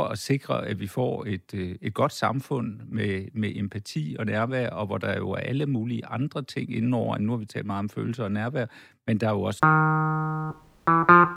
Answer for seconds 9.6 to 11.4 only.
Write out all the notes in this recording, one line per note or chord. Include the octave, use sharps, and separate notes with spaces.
D#3
E3
F3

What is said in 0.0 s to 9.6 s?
at sikre, at vi får et, øh, et godt samfund med, med empati og nærvær, og hvor der jo er alle mulige andre ting indenover, end nu har vi talt meget om følelser og nærvær, men der er jo også